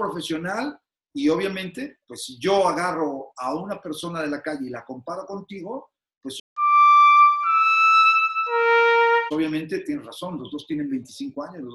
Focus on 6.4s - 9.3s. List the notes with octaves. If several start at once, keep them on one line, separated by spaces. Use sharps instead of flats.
D6
E6
A#4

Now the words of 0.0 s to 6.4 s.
profesional y obviamente, pues si yo agarro a una persona de la calle y la comparo contigo, pues